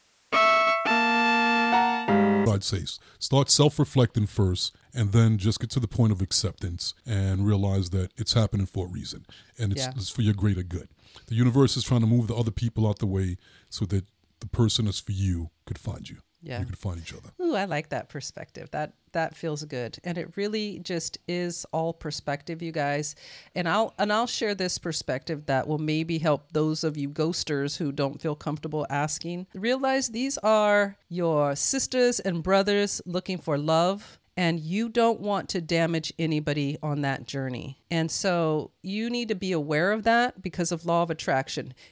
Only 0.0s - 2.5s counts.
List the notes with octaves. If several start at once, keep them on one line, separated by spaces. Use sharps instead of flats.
E5 C#6
A#3 A5
F#5 A#5
G#2 G3 F5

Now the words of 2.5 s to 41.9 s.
what I'd say. Start self reflecting first, and then just get to the point of acceptance and realize that it's happening for a reason and it's, Yeah. it's for your greater good. The universe is trying to move the other people out the way so that the person that's for you could find you. Yeah. You could find each other. Ooh, I like that perspective. That that feels good. And it really just is all perspective, you guys. And I'll and I'll share this perspective that will maybe help those of you ghosters who don't feel comfortable asking. Realize these are your sisters and brothers looking for love and you don't want to damage anybody on that journey. And so you need to be aware of that because of law of attraction.